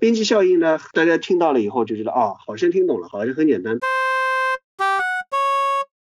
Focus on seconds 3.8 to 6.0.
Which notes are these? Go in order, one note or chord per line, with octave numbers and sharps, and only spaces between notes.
C5
G4
F#5
C#5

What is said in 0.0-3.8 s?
边际效应呢，大家听到了以后就觉得啊，好像听懂了，好像很简单。